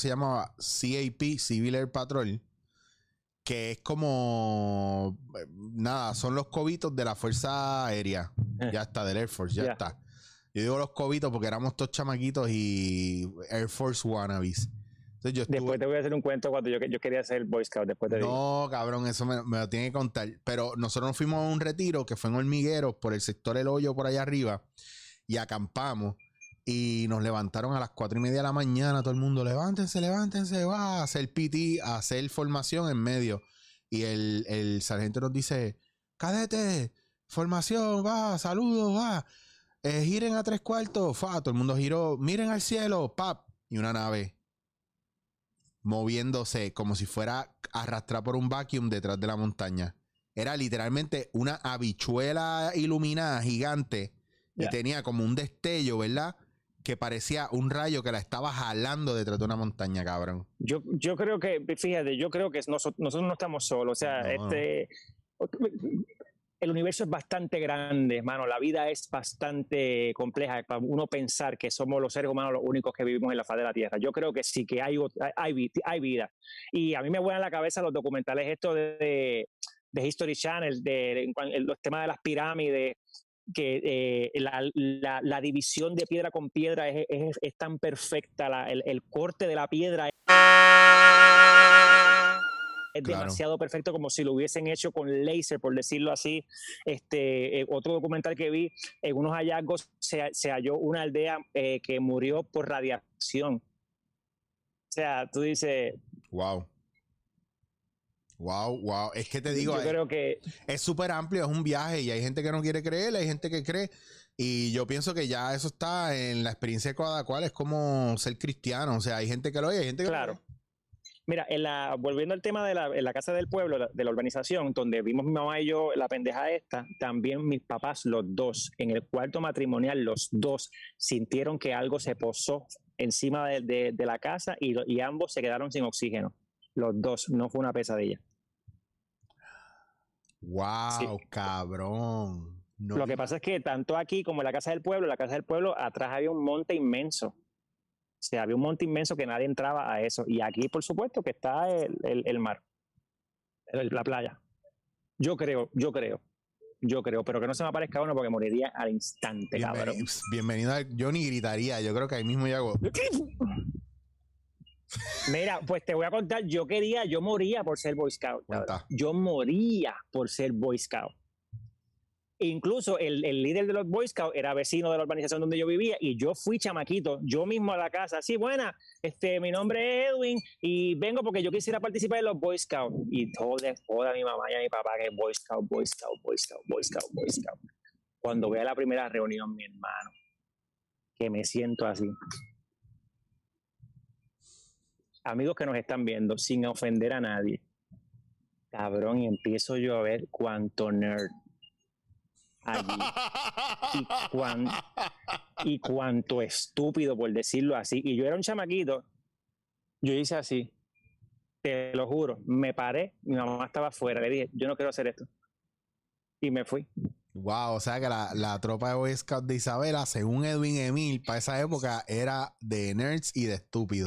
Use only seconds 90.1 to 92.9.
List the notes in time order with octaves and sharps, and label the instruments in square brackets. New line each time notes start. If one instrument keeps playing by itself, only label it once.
[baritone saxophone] F#3 [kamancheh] F6